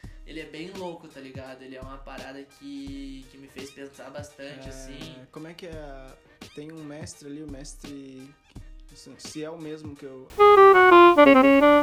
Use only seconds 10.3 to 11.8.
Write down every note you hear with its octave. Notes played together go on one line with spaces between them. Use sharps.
G#4
G4
F#4
F4
D4
C#4
C4
C#4
D4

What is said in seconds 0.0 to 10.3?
ele é bem louco, tá ligado? Ele é uma parada que, que me fez pensar bastante, É, assim. Como é que é? Tem um mestre ali, o mestre. Se é o mesmo que eu.